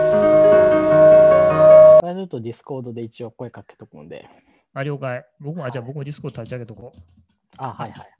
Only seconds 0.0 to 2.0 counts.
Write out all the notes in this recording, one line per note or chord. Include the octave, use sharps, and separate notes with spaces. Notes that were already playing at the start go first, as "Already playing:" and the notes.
Already playing: D#3 F#4
G#2
D#4
D#3
G#4
F#2 F#4
F#2 D#4
D#3 F#4
F#2 F#4
F#2 C#5
D#3 D#5
F#2 C#5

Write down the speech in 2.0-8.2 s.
これちょっと Discord で一応声かけとくんで。あ、了解。僕も、あ、じゃあ僕も Discord 立ち上げとこう。あ、はいはい。